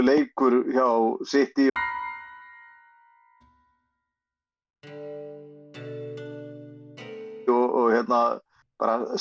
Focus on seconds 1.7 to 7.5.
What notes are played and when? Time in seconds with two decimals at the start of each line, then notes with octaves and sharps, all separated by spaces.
1.76 A#5 B5 F6 F#6 A#6 C7
4.83 D3 G3
5.74 B2 D3 A5
6.17 D4
6.97 A3 B3 C4 A4 A#4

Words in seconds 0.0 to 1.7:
leikur hjá City